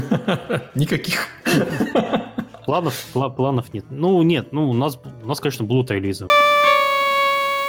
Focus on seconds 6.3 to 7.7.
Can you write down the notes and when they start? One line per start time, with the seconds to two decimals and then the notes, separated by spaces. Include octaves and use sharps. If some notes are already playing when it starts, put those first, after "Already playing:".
Already playing: D5
6.64 C#5